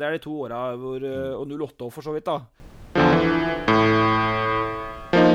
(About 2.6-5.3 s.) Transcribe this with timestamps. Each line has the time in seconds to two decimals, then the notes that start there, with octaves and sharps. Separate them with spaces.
2.95 E2 D3 F3
3.13 E3
3.68 A2
5.13 F3 A#3 D#4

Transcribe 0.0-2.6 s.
Det er de to åra hvor eh, Og 08 òg, for så vidt. da